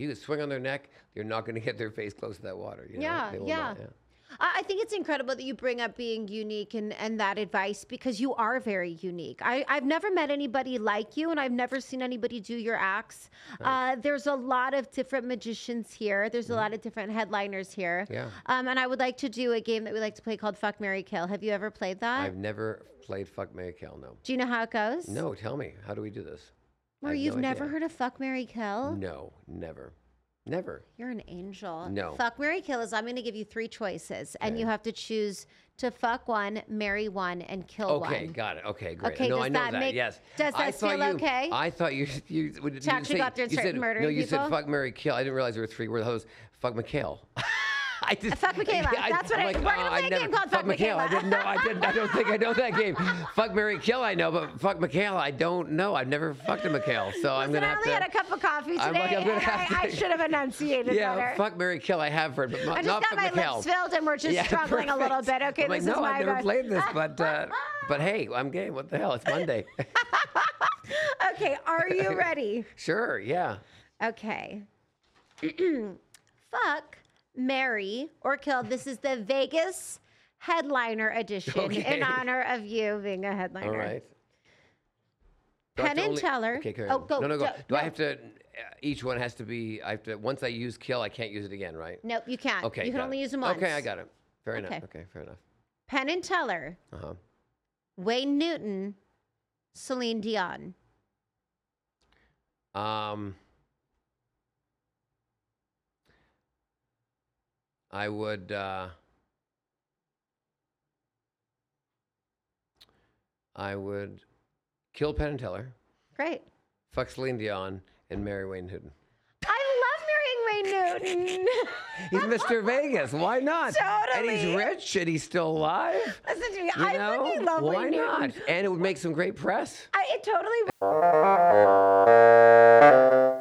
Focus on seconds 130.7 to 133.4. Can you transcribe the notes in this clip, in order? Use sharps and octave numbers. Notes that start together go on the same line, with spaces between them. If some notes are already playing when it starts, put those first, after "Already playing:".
G2
D#3
F3
D#3
G3
F3
G#2
G2
A#2
D3
C3
C3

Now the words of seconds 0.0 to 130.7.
You can swing on their neck, you're not going to get their face close to that water. You know? Yeah, yeah. not, I I think it's incredible that you bring up being unique and, and that advice because you are very unique. I, I've never met anybody like you, and I've never seen anybody do your acts. Uh, there's a lot of different magicians here. There's a lot of different headliners here. Mm-hmm. Yeah. Um, and I would like to do a game that we like to play called Fuck Marry Kill. Have you ever played that? I've never played fuck Marry Kill. No. do you know how it goes? No. Tell me. How do we do this? Or you've no never idea. heard of Fuck Marry Kill? No. Never. Never. You're an angel. No. Fuck Marry Kill is I'm going to give you three choices, and you have to choose to fuck one, marry one, and kill one. Okay, got it. Okay, great. Okay, no, does I know that that. make- yes. does that feel you, okay? I thought you you, you, you To actually go out there and you said, murdering No, you people? said fuck Marry Kill. I didn't realize there were three words. I was fuck McHale. I just, Fuck Michaela. That's what I'm I- we're gonna oh, play a never- game called Fuck McHale. I Michaela. didn't know. I didn't. I don't think I know that game. fuck Marry Kill. I know, but fuck McHale. I don't know. I've never fucked a McHale, so I'm gonna I have only had a cup of coffee today. I'm like, I'm gonna have I, I should have enunciated yeah, better. fuck Marry Kill. I have heard, but not, I just not got my lips filled, and we're just struggling a little bit. Okay, I'm like, this no, is my I've never played this, but uh, but hey, I'm game. What the hell? It's Monday. Okay, are you ready? sure, yeah. Okay. Fuck, marry, or kill. This is the Vegas headliner edition Okay. in honor of you being a headliner. All right. Do Penn and only- Teller. Okay, carry Oh, go. No, no, go. Go. Do I have to? uh, Each one has to be. I have to. Once I use kill, I can't use it again, right? Nope, you can't. Okay. You can only it. use them once. Okay, I got it. Fair enough. Okay. Okay, fair enough. Penn and Teller, Uh huh. Wayne Newton, Celine Dion. Um, I would. Uh, I would kill Penn and Teller, Great. fuck Celine Dion, and marry Wayne Newton. I love marrying Wayne Newton. He's Mr. Vegas. Why not? And he's rich and he's still alive. Listen to me. You I know? fucking love Why Wayne not? Newton. And it would make some great press. I, it totally would.